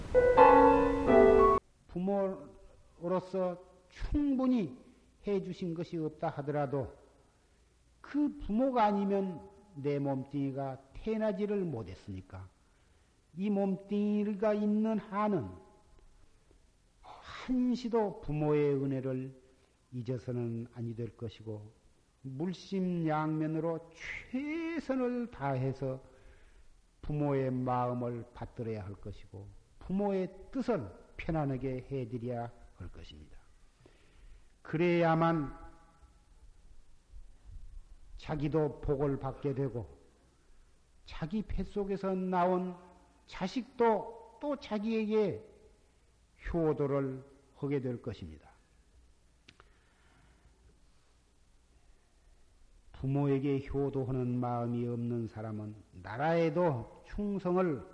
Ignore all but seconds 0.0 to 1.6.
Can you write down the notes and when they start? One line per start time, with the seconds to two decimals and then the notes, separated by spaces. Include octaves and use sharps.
0.15 B4 C5
0.37 C#4 A#4 B4 A5 B5 C6
1.06 A3 B3 G4 E5
1.39 C#6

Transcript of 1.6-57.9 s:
부모로서 충분히 해 주신 것이 없다 하더라도 그 부모가 아니면 내 몸뚱이가 태어나지를 못했으니까 이 몸뚱이가 있는 한은 한시도 부모의 은혜를 잊어서는 아니 될 것이고 물심양면으로 최선을 다해서 부모의 마음을 받들어야 할 것이고 부모의 뜻을 편안하게 해드려야 할 것입니다. 그래야만 자기도 복을 받게 되고 자기 뱃속에서 나온 자식도 또 자기에게 효도를 하게 될 것입니다. 부모에게 효도하는 마음이 없는 사람은 나라에도 충성을